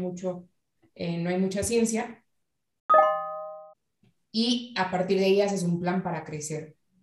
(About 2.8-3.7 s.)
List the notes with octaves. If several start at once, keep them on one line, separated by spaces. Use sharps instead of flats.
D#5 G5 C6 D#6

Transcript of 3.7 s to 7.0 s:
y a partir de ahí haces un plan para crecer.